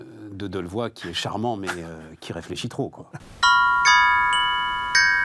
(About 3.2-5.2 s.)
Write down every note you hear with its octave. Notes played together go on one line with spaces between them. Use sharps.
B5 C#6 F6 A#6
B5 D#6 G#6 A6 C#7
F#7
G6 G#6 A#6 C#7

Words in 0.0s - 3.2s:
de Delevoye qui est charmant mais euh, qui réfléchit trop quoi.